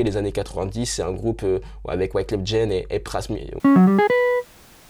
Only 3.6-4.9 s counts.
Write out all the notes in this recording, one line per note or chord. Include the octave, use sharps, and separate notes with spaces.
C#4
F#3
G3
G#4
B4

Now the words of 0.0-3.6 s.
les années 90. C'est un groupe euh, avec Wyclef Jean et, Pras,